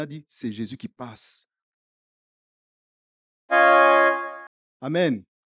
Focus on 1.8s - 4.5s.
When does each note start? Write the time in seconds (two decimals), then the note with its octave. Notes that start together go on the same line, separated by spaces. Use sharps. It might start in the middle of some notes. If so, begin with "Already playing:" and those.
3.51 C#4 F4 C#5 D#5 F5 G#5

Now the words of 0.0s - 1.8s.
dit c'est Jésus qui passe.